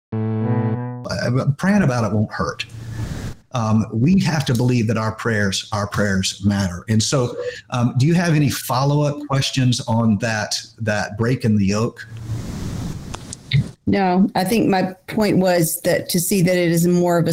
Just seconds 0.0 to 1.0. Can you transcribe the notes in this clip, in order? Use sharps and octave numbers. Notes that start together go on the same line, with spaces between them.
A2
B2